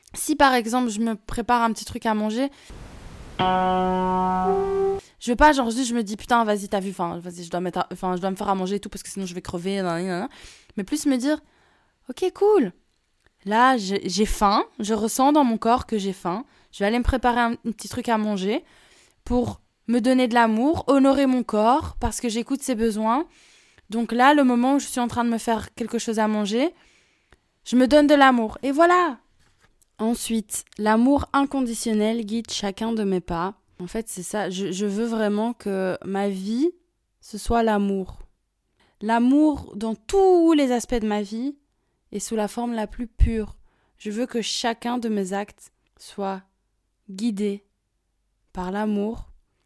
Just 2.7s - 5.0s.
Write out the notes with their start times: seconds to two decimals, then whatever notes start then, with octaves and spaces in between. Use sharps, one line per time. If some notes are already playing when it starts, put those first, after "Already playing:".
3.41 F#3
4.46 G4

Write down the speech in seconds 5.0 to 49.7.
je veux pas genre juste je me dis putain, vas-y, t'as vu, enfin, vas-y, je dois mettre, enfin, je dois me faire à manger et tout parce que sinon je vais crever, mais plus me dire, ok, cool. Là, j'ai faim, je ressens dans mon corps que j'ai faim. Je vais aller me préparer un petit truc à manger pour me donner de l'amour, honorer mon corps parce que j'écoute ses besoins. Donc là, le moment où je suis en train de me faire quelque chose à manger, je me donne de l'amour. Et voilà. Ensuite, l'amour inconditionnel guide chacun de mes pas. En fait, c'est ça. Je, veux vraiment que ma vie, ce soit l'amour. L'amour dans tous les aspects de ma vie et sous la forme la plus pure. Je veux que chacun de mes actes soit guidé par l'amour